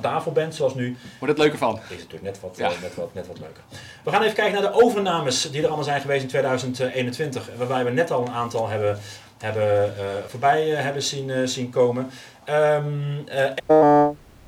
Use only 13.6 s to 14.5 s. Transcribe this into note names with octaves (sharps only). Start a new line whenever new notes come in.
D#3
D3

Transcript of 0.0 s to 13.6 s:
tafel bent, zoals nu... Wordt het leuker van. Is het natuurlijk net wat, ja. net, wat, net wat leuker. We gaan even kijken naar de overnames die er allemaal zijn geweest in 2021. Waarbij we net al een aantal hebben, hebben, voorbij hebben zien, zien komen. Um,